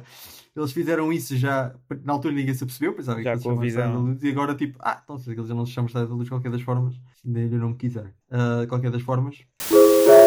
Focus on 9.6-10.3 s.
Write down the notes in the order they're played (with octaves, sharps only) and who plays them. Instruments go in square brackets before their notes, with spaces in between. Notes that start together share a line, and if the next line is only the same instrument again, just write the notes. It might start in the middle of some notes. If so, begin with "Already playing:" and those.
[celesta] E4 G#4 C5
F4 G#4 C#5 E5